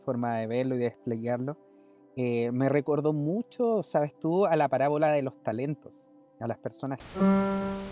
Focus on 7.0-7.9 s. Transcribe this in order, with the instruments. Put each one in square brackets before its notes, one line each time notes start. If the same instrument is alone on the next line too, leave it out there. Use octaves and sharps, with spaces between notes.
[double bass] G3